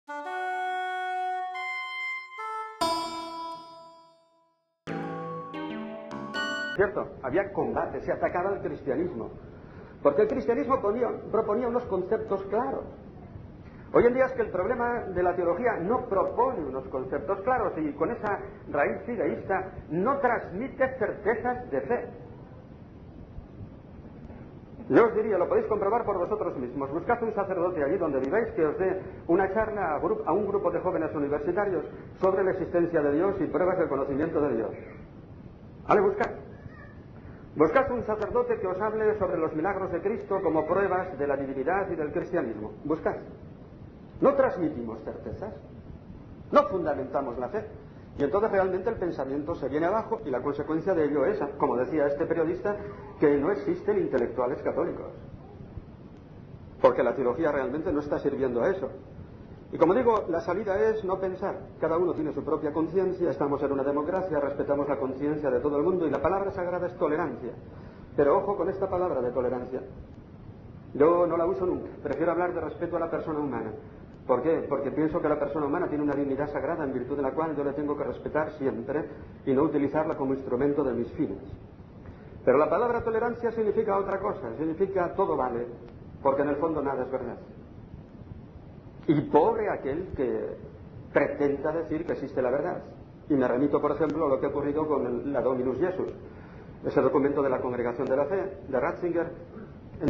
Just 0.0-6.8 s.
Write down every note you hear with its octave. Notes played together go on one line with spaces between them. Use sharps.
D4
F#4
C6
A4
E4
F#2 A2 E3 C#4 G5
C#6
D#4 G4 D5 G#5
A3
C#2 C#6
C3 D4 D6 F#6 A#6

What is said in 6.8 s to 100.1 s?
cierto? Había combate, se atacaba al cristianismo. Porque el cristianismo proponía unos conceptos claros. Hoy en día es que el problema de la teología no propone unos conceptos claros y con esa raíz fideísta no transmite certezas de fe. Yo os diría, lo podéis comprobar por vosotros mismos. Buscad un sacerdote allí donde viváis que os dé una charla a, un grupo de jóvenes universitarios sobre la existencia de Dios y pruebas del conocimiento de Dios. ¿Vale? Buscad. Buscad un sacerdote que os hable sobre los milagros de Cristo como pruebas de la divinidad y del cristianismo. Buscad. No transmitimos certezas. No fundamentamos la fe. Y entonces realmente el pensamiento se viene abajo y la consecuencia de ello es, como decía este periodista, que no existen intelectuales católicos. Porque la teología realmente no está sirviendo a eso. Y como digo, la salida es no pensar. Cada uno tiene su propia conciencia, estamos en una democracia, respetamos la conciencia de todo el mundo y la palabra sagrada es tolerancia. Pero ojo con esta palabra de tolerancia. Yo no la uso nunca, prefiero hablar de respeto a la persona humana. ¿Por qué? Porque pienso que la persona humana tiene una dignidad sagrada en virtud de la cual yo le tengo que respetar siempre y no utilizarla como instrumento de mis fines. Pero la palabra tolerancia significa otra cosa, significa todo vale, porque en el fondo nada es verdad. Y pobre aquel que pretenda decir que existe la verdad. Y me remito, por ejemplo, a lo que ha ocurrido con la Dominus Jesus, ese documento de la Congregación de la Fe, de Ratzinger, en